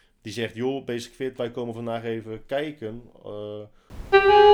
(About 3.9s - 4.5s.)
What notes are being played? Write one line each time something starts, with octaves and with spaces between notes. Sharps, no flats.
G4
G#4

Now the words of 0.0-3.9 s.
die zegt, joh, Basic Fit, wij komen vandaag even kijken eh,